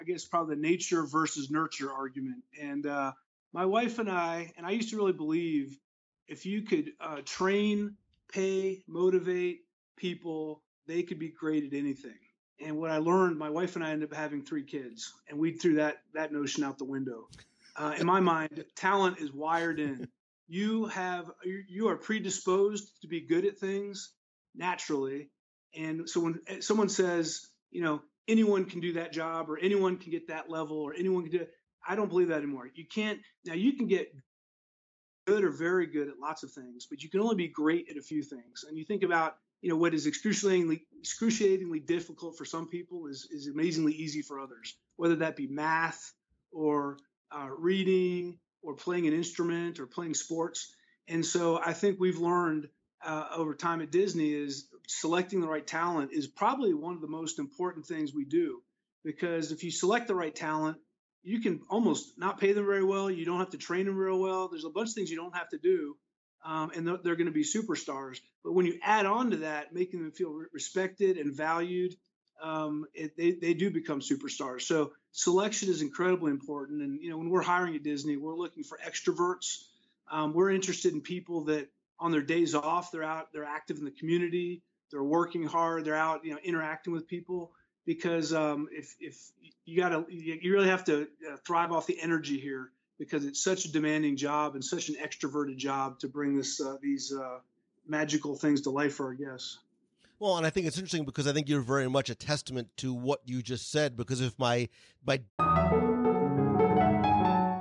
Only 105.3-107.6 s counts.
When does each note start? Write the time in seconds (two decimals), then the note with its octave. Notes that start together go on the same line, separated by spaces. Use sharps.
105.39 E2 D#6
105.56 F#3 E5
105.71 B3 A4
105.89 B3
106.05 F#3 A4
106.21 C#3
106.37 G#2 G#4
106.54 F#3
106.59 A4
106.70 G#2
106.77 F#5
106.81 E5
106.86 G#2
107.03 G#2 G#5
107.20 F#3 A5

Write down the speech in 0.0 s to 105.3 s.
guess probably the nature versus nurture argument. And uh, my wife and I, and I used to really believe if you could uh, train, pay, motivate people, they could be great at anything. And what I learned, my wife and I ended up having three kids, and we threw that that notion out the window. Uh, in my mind, talent is wired in. You have you are predisposed to be good at things naturally. And so when eh, someone says you know anyone can do that job or anyone can get that level or anyone can do it i don't believe that anymore. You can't now you can get good or very good at lots of things but you can only be great at a few things. And you think about you know what is excruciatingly excruciatingly difficult for some people is is amazingly easy for others whether that be math or uh, reading or playing an instrument or playing sports. And so I think we've learned uh, over time at Disney is selecting the right talent is probably one of the most important things we do because if you select the right talent, you can almost not pay them very well. You don't have to train them real well. There's a bunch of things you don't have to do, um, and they're, going to be superstars. But when you add on to that, making them feel respected and valued, um, it, they, they do become superstars. So selection is incredibly important. And, you know, when we're hiring at Disney, we're looking for extroverts. Um, we're interested in people that on their days off, they're out, they're active in the community, they're working hard, they're out, you know, interacting with people. Because um, if, if you got to, you really have to uh, thrive off the energy here because it's such a demanding job and such an extroverted job to bring this uh, these uh, magical things to life for our guests. Well, and I think it's interesting because I think you're very much a testament to what you just said. Because if my my